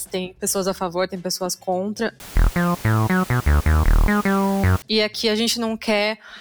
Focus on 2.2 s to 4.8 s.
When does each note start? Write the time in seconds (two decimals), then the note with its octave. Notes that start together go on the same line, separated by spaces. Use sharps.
2.36 E1
2.56 F3
2.85 A2
3.10 F#3
3.30 B2
3.46 D2
3.66 D#2
3.86 D#1
4.08 G#3
4.25 G3
4.64 F#2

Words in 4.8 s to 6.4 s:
E aqui a gente não quer